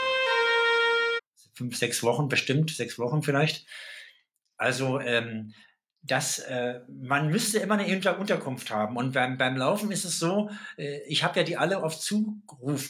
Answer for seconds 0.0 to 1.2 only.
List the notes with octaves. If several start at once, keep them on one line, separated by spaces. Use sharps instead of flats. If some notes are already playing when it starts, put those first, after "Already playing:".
Already playing: C5
A#4